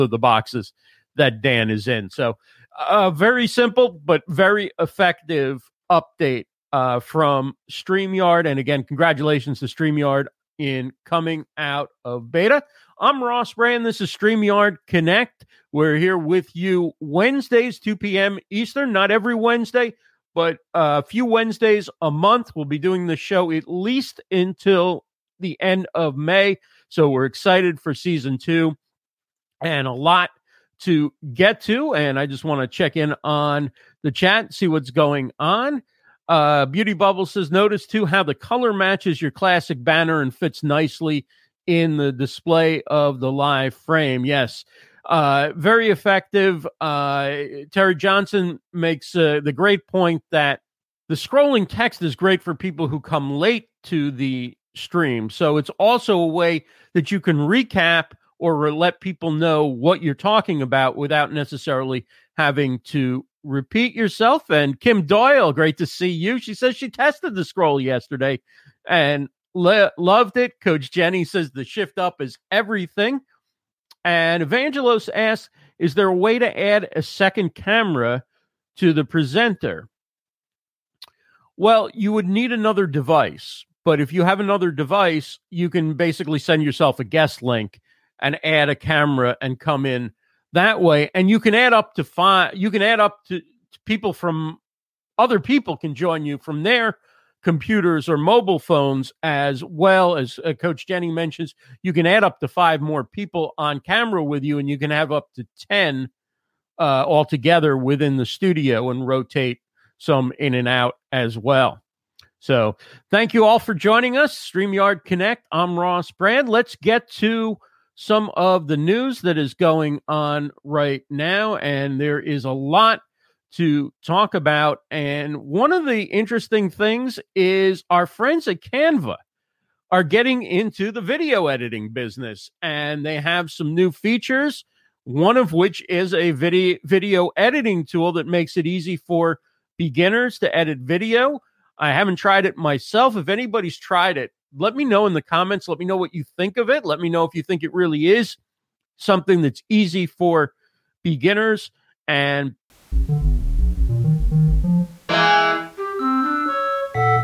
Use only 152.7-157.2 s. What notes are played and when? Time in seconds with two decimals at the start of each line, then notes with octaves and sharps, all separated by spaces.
152.92 A1
153.08 D3
153.21 G1
153.38 D#1
153.58 A#1
153.77 A1
153.89 A#2
154.04 D#3
154.19 F#1
154.31 D#3
154.48 G#1
154.64 F3
155.09 E3 G#3 A#3
155.77 G4
155.99 C4 E6
156.23 D4
156.47 C#5
156.94 A#2 A4 F#5 B6